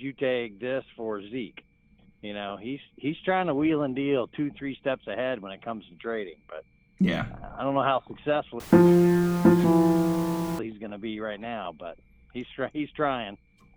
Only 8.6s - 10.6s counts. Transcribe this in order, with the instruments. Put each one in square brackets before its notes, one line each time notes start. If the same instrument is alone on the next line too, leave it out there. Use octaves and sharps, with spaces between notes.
[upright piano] F3
F3
E3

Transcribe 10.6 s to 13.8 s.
he's going to be right now, but he's he's trying.